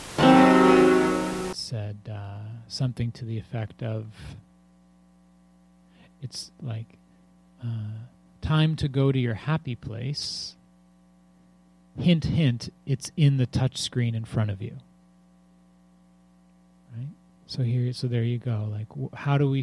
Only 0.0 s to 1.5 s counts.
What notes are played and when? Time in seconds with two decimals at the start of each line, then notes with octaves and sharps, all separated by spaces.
0.18 D#2 F#3 C4 F#5 A5